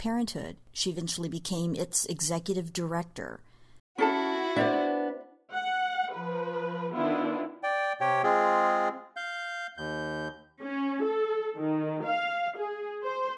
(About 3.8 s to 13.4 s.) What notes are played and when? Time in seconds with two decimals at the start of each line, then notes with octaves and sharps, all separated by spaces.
3.98 C#4 E4 F#4 A4 A5
4.56 B3 D4 C5 D5 E5
5.52 F#5
6.13 F3 B4
6.94 D#3 B3 D4 E4 F4
7.63 D5 G5
8.01 C3 G4 C#5 G5
8.24 G#3 C4 F4 G#4
9.16 F5 G6
9.78 D#2 G6
10.62 C#4
11.03 A4
11.57 D#3
12.04 F5
12.57 G#4
13.03 C5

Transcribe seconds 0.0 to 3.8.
Parenthood. She eventually became its executive director.